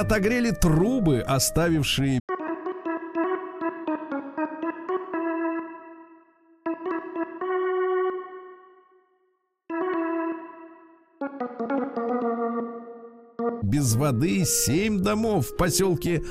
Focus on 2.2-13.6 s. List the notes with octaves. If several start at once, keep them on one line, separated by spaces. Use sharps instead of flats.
F#4
D#4
E4
F#4
E4
E4
F#4
E4
D#4
C#4
D#4
E4
F#4
E4
E4
F#4
E4
E4
F#4
E4
F#4
E4
C#4
B3
A#3
C#4
B3
A#3
B3
A#3
A#3